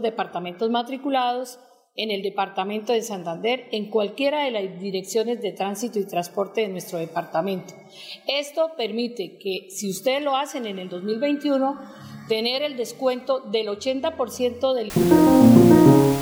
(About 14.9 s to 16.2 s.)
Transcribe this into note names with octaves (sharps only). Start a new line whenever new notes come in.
F3
D#4
C4
A#2
F3
D#4
C#3